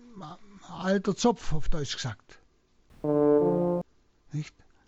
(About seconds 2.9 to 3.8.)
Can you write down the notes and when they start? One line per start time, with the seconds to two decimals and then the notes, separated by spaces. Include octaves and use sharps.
3.04 D3
3.41 F3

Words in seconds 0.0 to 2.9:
alter Zopf, auf Deutsch gesagt.